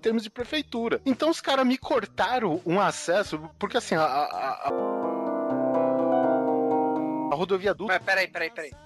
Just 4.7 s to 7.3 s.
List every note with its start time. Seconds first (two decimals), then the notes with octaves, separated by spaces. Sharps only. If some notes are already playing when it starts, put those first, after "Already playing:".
Already playing: F3 C4 A#4 D5
4.78 G#3
5.02 E3
5.26 D4
5.50 C3
5.74 E3 E5
5.99 E3 G5
6.12 F#5
6.23 D#3 F5
6.48 D#3
6.71 D#3
6.96 D#3